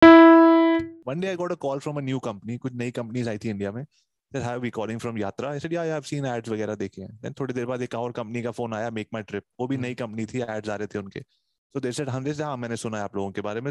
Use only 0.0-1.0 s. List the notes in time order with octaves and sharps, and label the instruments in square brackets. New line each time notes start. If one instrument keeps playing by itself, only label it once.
[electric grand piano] E4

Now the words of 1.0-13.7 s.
one day i got a call from a new company कुछ नई companies आई थी India में that have we calling from yatra i said yeah, yeah i've seen ads वगैरह देखे हैं then थोड़ी देर बाद एक और कंपनी का फ़ोन आया make my trip वो भी Hmm. नई कंपनी थी ads आ रहे थे उनके So they said, Handesh, हाँ मैंने सुना है आप लोगों के बारे में.